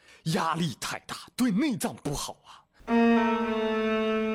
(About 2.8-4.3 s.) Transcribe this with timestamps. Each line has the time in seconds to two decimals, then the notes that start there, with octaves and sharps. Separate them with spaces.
2.88 A#3
3.16 A3
3.44 A3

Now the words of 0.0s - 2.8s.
压力太大对内脏不好啊，